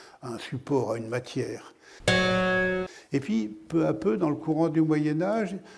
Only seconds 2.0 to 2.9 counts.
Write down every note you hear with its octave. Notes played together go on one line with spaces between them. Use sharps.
F#3